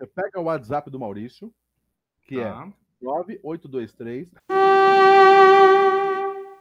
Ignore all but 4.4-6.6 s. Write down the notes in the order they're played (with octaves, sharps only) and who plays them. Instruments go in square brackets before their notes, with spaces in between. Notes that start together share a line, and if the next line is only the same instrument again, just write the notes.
[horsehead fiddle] G4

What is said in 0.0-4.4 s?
Pega o WhatsApp do Maurício, que é Tá, 9823.